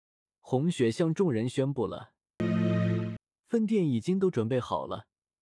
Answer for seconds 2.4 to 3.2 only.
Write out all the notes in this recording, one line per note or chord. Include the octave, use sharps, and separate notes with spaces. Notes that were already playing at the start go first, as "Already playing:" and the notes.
Already playing: A2 F3 A3 D#5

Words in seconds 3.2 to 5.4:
分店已经都准备好了，